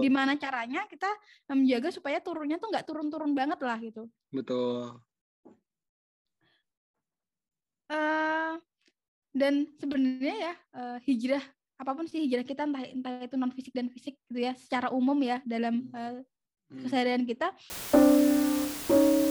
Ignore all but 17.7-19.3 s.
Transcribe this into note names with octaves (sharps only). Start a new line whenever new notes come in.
C4 D4
C#4 D#4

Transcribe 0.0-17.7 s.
gimana caranya kita menjaga supaya turunnya tuh nggak turun-turun banget lah gitu. Betul. Uh, dan sebenarnya ya uh, hijrah apa pun sih hijrah kita entah entah itu non fisik dan fisik gitu ya secara umum ya dalam uh, keseharian kita.